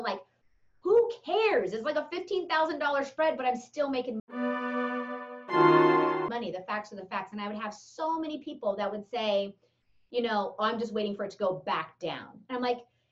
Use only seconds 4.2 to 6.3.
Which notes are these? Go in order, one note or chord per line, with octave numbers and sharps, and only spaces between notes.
B3 D5
D#3 C#4 F4 F#4 A5 C6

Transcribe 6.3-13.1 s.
money. The facts are the facts, and I would have so many people that would say, you know, oh, I'm just waiting for it to go back down. And I'm like,